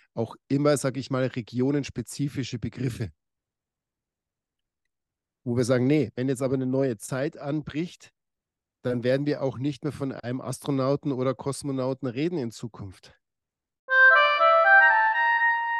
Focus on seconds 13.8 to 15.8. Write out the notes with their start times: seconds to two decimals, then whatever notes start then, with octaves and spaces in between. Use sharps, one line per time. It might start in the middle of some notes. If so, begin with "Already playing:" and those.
13.90 C5
14.11 E5
14.15 D5
14.40 E5
14.65 G5
14.81 A#5
14.90 A5
15.14 A#5
15.39 A#5